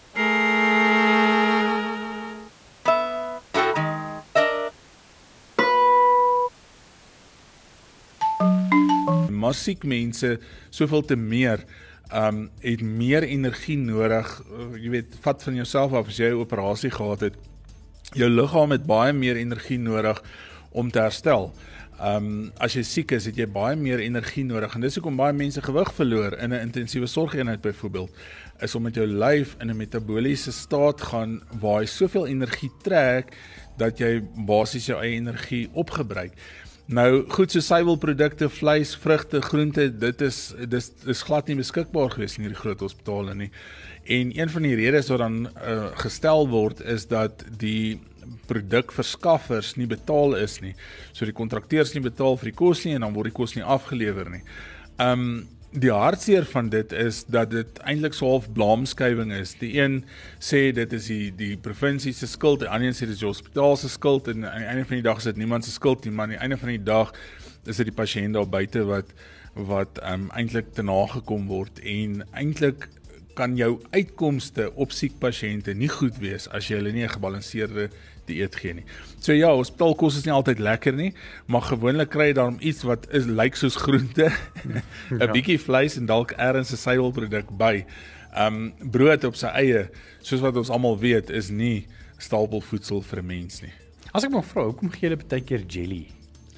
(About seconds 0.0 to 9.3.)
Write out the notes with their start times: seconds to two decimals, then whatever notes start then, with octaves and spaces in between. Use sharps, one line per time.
0.16 A3 G#4 A#4 C7
2.85 B3 E5
3.54 A2 A3 F#4 A4 G5
3.75 D#3 G#3
4.35 D4 A#4 D#5 E5
5.59 B4
8.21 A5
8.40 F#3
8.72 D4
8.89 A5
9.08 E3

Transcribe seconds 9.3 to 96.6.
Maar siek mense soveel te meer um het meer energie nodig. Uh, jy weet, vat van jouself af as jy 'n operasie gehad het. Jou liggaam het baie meer energie nodig om te herstel. Um as jy siek is, het jy baie meer energie nodig en dis hoekom baie mense gewig verloor in 'n intensiewe sorgeenheid byvoorbeeld is omdat jou lyf in 'n metaboliese staat gaan waar hy soveel energie trek dat jy basies jou eie energie opgebruik. Nou goed so suiwelprodukte, vleis, vrugte, groente, dit is dis dis glad nie beskikbaar gewees in hierdie groot hospitale nie. En een van die redes wat dan uh, gestel word is dat die produkverskaffers nie betaal is nie. So die kontrakteurs nie betaal vir die kos nie en dan word die kos nie afgelewer nie. Um die hartseer van dit is dat dit eintlik so half blaamskuiving is. Die een sê dit is die die provinsie se skuld, die ander een sê dit is die hospitaal se skuld en aan die einde van die dag is dit niemand se skuld nie, maar aan die einde van die dag is dit die pasiënt daar buite wat wat um, eintlik te nagekom word en eintlik kan jou uitkomste op siek pasiënte nie goed wees as jy hulle nie 'n gebalanseerde dieet gee nie. So ja, hospitaalkos is nie altyd lekker nie, maar gewoonlik kry jy daarom iets wat is lyk soos groente, 'n ja. bietjie vleis en dalk ergens 'n suiwelproduk by. Um brood op sy eie, soos wat ons almal weet, is nie stapelvoedsel vir 'n mens nie. As ek maar vra, hoekom gee jy baie keer jelly